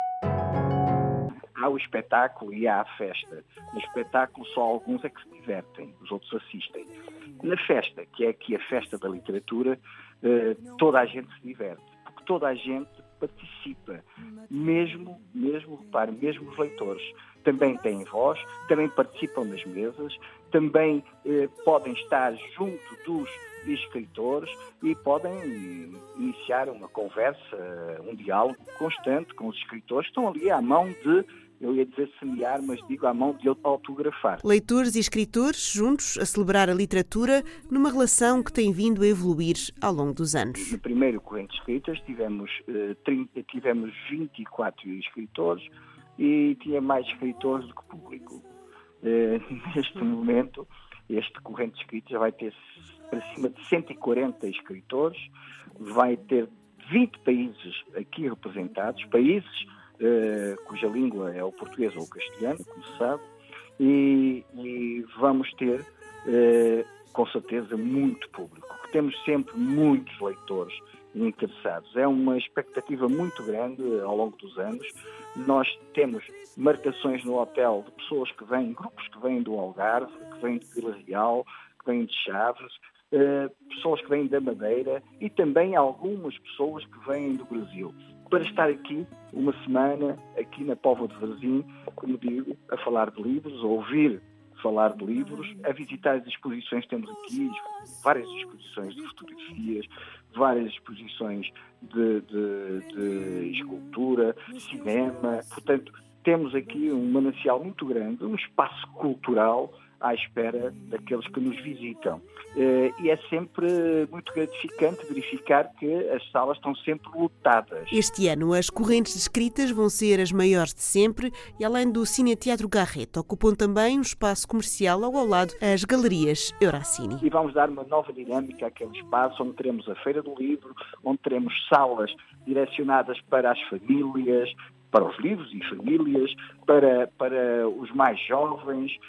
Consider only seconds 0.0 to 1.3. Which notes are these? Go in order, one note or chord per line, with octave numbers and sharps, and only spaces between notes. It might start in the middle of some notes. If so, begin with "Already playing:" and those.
Already playing: F#5
G#1 F#2 C#3 G#3 B3 E5
G#5
A#1 A#2 A#3 C#4 G#5
F#5
A#1 A#2 A#3 C#4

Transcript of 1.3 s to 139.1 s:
há o espetáculo e há a festa. No espetáculo só alguns é que se divertem, os outros assistem. Na festa, que é aqui a festa da literatura, eh, toda a gente se diverte, porque toda a gente participa, mesmo, mesmo, repare, mesmo os leitores também têm voz, também participam nas mesas, também eh, podem estar junto dos escritores e podem iniciar uma conversa, um diálogo constante com os escritores estão ali à mão de, eu ia dizer semear, mas digo à mão de autografar. Leitores e escritores juntos a celebrar a literatura numa relação que tem vindo a evoluir ao longo dos anos. No primeiro Corrente de Escritas tivemos, eh, 30, tivemos 24 escritores e tinha mais escritores do que público. Eh, neste momento Este corrente de escritas vai ter para cima de 140 escritores, vai ter 20 países aqui representados, países eh, cuja língua é o português ou o castelhano, como se sabe, e, e vamos ter, eh, com certeza, muito público. Temos sempre muitos leitores interessados. É uma expectativa muito grande ao longo dos anos. Nós temos marcações no hotel de pessoas que vêm, grupos que vêm do Algarve, que vêm de Vila Real, que vêm de Chaves, eh, pessoas que vêm da Madeira e também algumas pessoas que vêm do Brasil. Para estar aqui uma semana, aqui na Póvoa de Varzim, como digo, a falar de livros, a ouvir falar de livros, a visitar as exposições temos aqui, várias exposições de fotografias, várias exposições de, de, de escultura, cinema. Portanto, temos aqui um manancial muito grande, um espaço cultural à espera daqueles que nos visitam. Eh, e é sempre muito gratificante verificar que as salas estão sempre lotadas. Este ano, as correntes escritas vão ser as maiores de sempre e, além do Cine Teatro Garrett, ocupam também um espaço comercial ao, ao lado as galerias Euracine. E vamos dar uma nova dinâmica àquele espaço, onde teremos a Feira do Livro, onde teremos salas direcionadas para as famílias, para os livros e famílias, para, para os mais jovens,